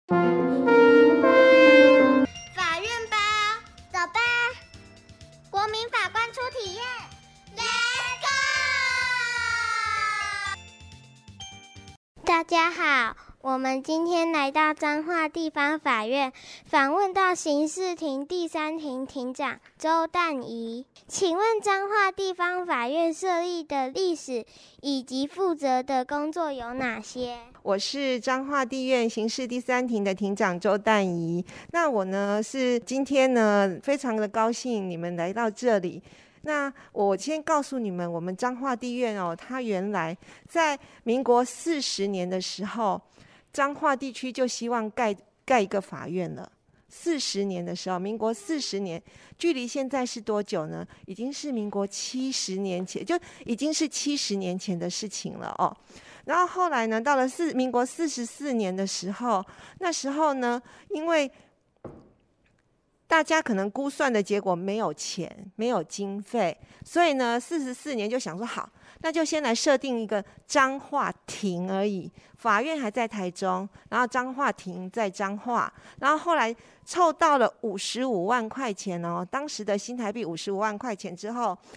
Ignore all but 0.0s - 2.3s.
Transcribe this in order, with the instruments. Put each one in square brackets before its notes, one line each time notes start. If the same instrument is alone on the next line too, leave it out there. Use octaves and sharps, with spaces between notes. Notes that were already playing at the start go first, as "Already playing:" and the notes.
[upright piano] F3 [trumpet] F4
[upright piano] B3
C4
C#4
[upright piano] D4 [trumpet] A#4
[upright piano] D4
D#4
E4
[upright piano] E4 [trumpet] C5
[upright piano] E4
D#4
D4
C#4
C4